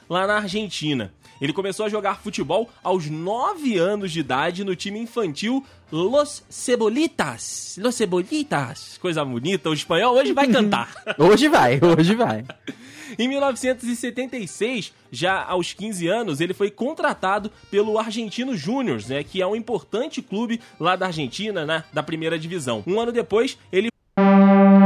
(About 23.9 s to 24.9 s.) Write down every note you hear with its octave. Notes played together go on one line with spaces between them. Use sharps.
G3